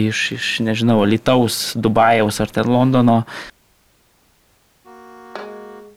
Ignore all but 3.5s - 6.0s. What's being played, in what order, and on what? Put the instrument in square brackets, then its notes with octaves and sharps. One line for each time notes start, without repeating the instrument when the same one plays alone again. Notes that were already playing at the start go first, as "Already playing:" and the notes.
[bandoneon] A#3 F#4
[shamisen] G#3